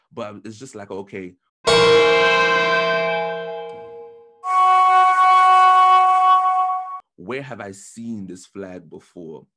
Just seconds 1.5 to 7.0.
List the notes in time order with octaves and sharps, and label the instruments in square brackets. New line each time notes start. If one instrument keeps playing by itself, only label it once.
[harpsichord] A#4 C#6 [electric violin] C5 [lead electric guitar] E5 G#5
[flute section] F#5 C#6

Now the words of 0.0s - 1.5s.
But it's just like, okay,